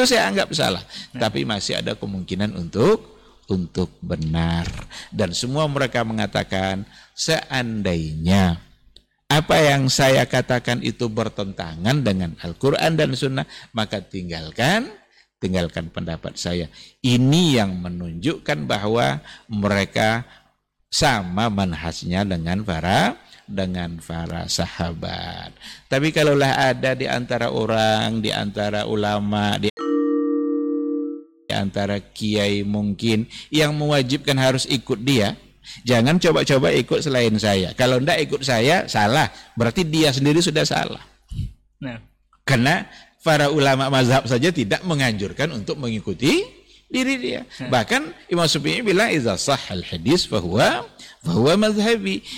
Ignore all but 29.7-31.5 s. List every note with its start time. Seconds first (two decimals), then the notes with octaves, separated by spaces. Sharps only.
29.77 D4 E4 A#4